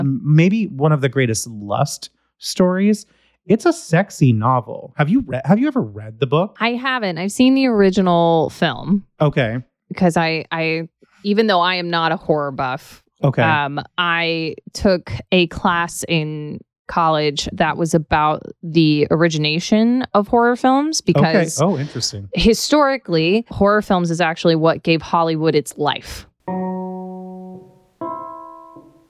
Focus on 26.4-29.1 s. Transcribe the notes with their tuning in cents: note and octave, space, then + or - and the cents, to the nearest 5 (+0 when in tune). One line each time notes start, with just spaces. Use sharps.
F#3 +0 A#5 +0
E4 +0 C5 +15